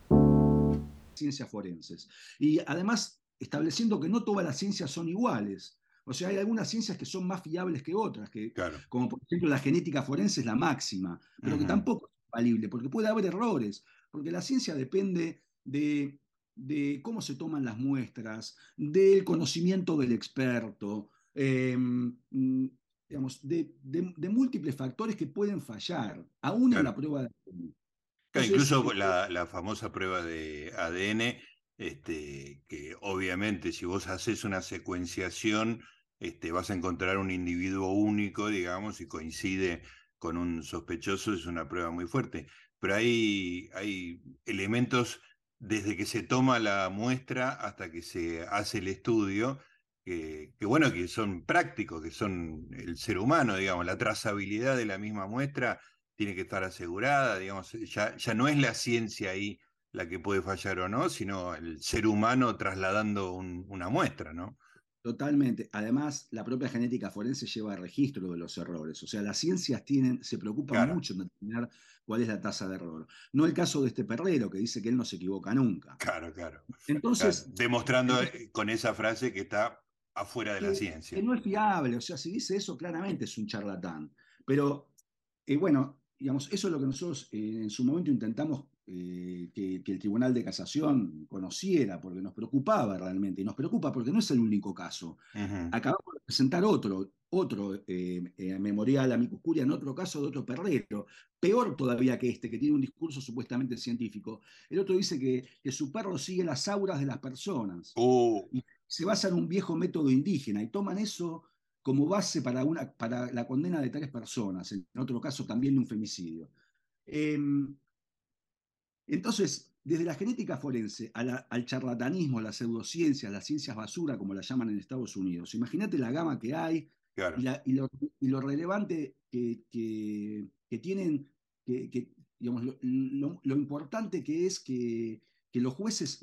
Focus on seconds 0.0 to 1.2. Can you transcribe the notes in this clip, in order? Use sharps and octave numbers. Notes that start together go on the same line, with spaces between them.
D2 D3 A3 C4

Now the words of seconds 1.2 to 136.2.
ciencias forenses. Y además estableciendo que no todas las ciencias son iguales. O sea, hay algunas ciencias que son más fiables que otras, que, como por ejemplo la genética forense es la máxima, pero que tampoco es infalible, porque puede haber errores, porque la ciencia depende de de cómo se toman las muestras, del conocimiento del experto, em, mm, digamos, de, múltiples factores que pueden fallar, aún en la prueba de ADN. incluso la, famosa prueba de ADN, este, que obviamente si vos haces una secuenciación, este, vas a encontrar un individuo único, digamos, y coincide con un sospechoso, es una prueba muy fuerte. Pero hay, hay elementos desde que se toma la muestra hasta que se hace el estudio, que, bueno, que son prácticos, que son el ser humano, digamos, la trazabilidad de la misma muestra tiene que estar asegurada, digamos, ya, ya no es la ciencia ahí la que puede fallar o no, sino el ser humano trasladando una muestra, ¿no? Totalmente. Además, la propia genética forense lleva registro de los errores. O sea, las ciencias tienen, se preocupan mucho en determinar cuál es la tasa de error. No el caso de este perrero que dice que él no se equivoca nunca. Claro, claro. Entonces. Demostrando eh, con esa frase que está afuera de la ciencia. Que no es fiable. O sea, si dice eso, claramente es un charlatán. Pero, eh, bueno, digamos, eso es lo que nosotros eh, en su momento intentamos eh, que, el Tribunal de Casación conociera, porque nos preocupaba realmente, y nos preocupa porque no es el único caso. Acabamos de presentar otro, otro eh, eh, memorial a mi Curia en otro caso de otro perrero, peor todavía que este, que tiene un discurso supuestamente científico. El otro dice que, que su perro sigue las auras de las personas. Oh. Y se basa en un viejo método indígena y toman eso como base para, una, para la condena de tres personas, en otro caso también de un femicidio. Entonces, desde la genética forense al charlatanismo, a la pseudociencia, a las ciencias basura, como la llaman en Estados Unidos, imagínate la gama que hay y, lo, relevante que, tienen, que, digamos, lo, importante que es que, los jueces